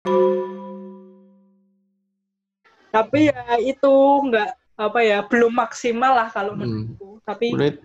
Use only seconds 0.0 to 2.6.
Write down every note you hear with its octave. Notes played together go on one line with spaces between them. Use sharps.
G3 F#4 C5 B5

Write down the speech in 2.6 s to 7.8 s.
tapi ya itu nggak apa ya belum maksimal lah kalau hmm. menurutku tapi